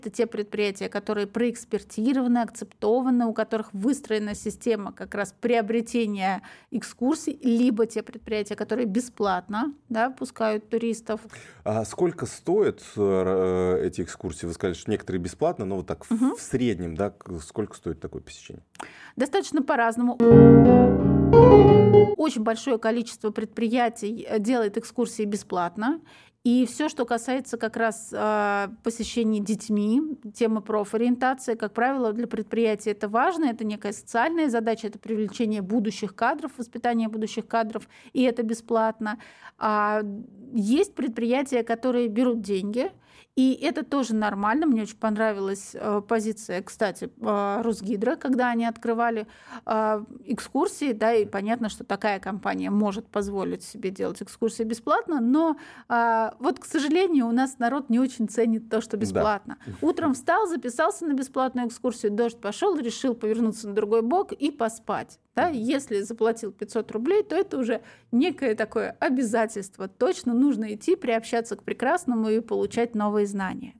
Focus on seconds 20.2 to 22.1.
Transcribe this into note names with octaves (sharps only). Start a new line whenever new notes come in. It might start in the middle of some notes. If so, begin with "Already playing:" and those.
Already playing: A#3
D#2 C#3 G3
D#2 C#3 G3 B3
D#2 C#3 G3
D#2 C#3 G3 A#4
B4
G#4
G4
A#2 G3 G#4
G#4